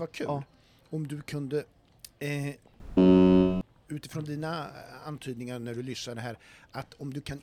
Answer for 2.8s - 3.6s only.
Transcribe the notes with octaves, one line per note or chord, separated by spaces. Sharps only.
F#2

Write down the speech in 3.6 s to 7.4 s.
utifrån dina antydningar när du lyssnade här att om du kan